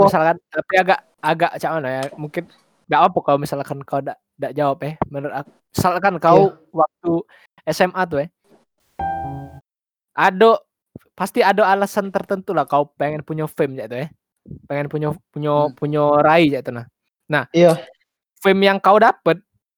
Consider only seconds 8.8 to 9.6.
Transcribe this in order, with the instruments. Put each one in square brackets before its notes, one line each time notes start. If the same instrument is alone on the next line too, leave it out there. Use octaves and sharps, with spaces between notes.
[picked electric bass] E2 [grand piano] G5
[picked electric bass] C#3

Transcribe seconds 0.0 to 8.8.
misalkan tapi agak agak cak mana ya mungkin nggak apa kalau misalkan kau nggak nggak jawab ya menurut aku misalkan kau waktu SMA tuh ya